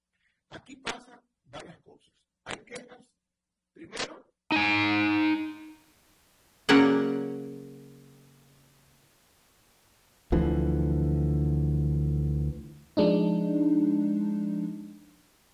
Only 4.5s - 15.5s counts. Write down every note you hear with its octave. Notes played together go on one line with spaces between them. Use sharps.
D#4 G#5
C#3 F#3 A#3 C#4 D5 F#5
D2 D3 E3 F3
F3 G#3 D4 D#4